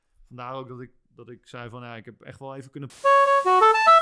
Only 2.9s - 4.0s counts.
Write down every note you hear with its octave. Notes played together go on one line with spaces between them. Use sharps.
C#5
C#5
F#4
A4
A5
E5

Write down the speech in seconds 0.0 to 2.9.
vandaar ook dat ik, dat ik zei van, ja, ik heb echt wel even kunnen